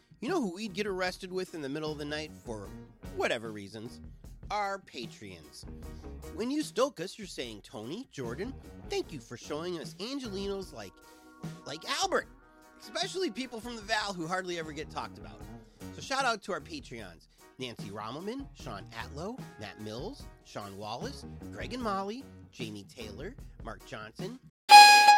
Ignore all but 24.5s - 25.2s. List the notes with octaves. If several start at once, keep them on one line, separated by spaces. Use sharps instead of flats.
G#5